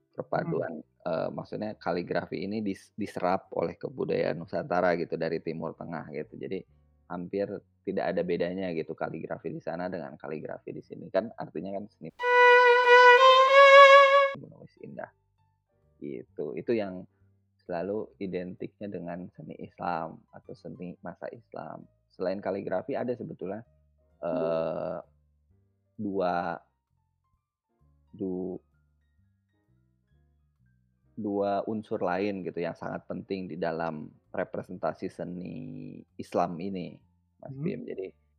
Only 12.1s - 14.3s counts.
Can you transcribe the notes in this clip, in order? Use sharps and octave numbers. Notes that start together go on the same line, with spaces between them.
B4
B4
C5
C#5